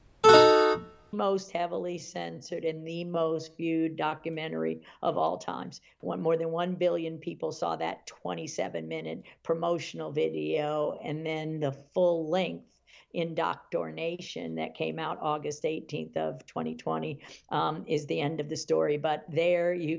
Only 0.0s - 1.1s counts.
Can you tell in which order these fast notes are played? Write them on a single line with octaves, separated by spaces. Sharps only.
A4 F#4 D#4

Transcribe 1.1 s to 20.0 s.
most heavily censored and the most viewed documentary of all times. One more than 1 billion people saw that 27 minute promotional video and then the full length indoctrination that came out August 18th of 2020 um, is the end of the story. But there you